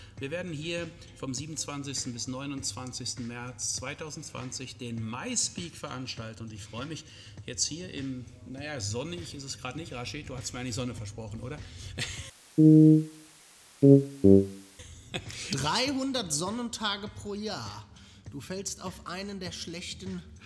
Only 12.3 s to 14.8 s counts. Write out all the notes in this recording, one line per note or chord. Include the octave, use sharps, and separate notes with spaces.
D#3
C#3
G2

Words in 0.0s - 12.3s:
Wir werden hier vom 27. bis 29. März 2020 den MySpeak veranstalten und ich freue mich jetzt hier im naja, sonnig ist es gerade nicht, Rashid. Du hast mir eigentlich Sonne versprochen, oder?